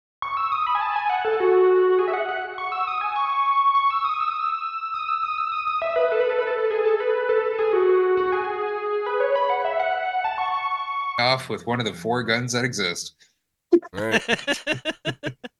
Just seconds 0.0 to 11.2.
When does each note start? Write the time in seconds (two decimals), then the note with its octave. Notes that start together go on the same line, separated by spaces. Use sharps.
0.22 C#6
0.37 E6
0.52 D#6
0.67 B5
0.75 G#5
0.81 A5
0.96 G#5
1.10 F#5
1.25 A4
1.40 F#4
1.99 G#4
2.08 E5
2.14 F#5
2.29 F#5
2.58 C#6
2.72 E6
2.88 D#6
3.01 G#5
3.16 C#6
3.75 C#6
3.90 E6
4.05 D#6
4.20 E6
4.29 D#6
4.40 E6
4.94 D#6
5.08 E6
5.23 D#6
5.38 E6
5.52 D#6
5.67 D#6
5.82 E5
5.96 B4
6.12 A4
6.20 B4
6.29 A4
6.39 B4
6.47 A4
6.70 G#4
6.85 A4
7.00 B4
7.29 A4
7.58 G#4
7.73 F#4
8.17 F#4
8.32 G#4
9.06 B4
9.20 C#5
9.36 B5
9.50 F#5
9.65 E5
9.80 F#5
10.24 A5
10.38 C#6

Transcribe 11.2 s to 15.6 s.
off with one of the four guns that exist. Right?